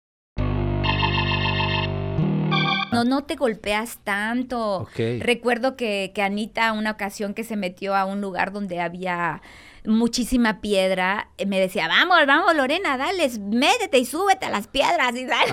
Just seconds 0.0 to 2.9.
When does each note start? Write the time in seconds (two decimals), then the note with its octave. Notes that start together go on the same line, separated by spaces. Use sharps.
0.38 G1
0.84 A5 A#5 C6
2.18 D#3 G3
2.52 G5 C#6 D6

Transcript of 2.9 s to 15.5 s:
No, no te golpeas tanto. Ok. Recuerdo que, que Anita, una ocasión que se metió a un lugar donde había muchísima piedra, eh, me decía, vamos, vamos, Lorena, dale, métete y súbete a las piedras y dale.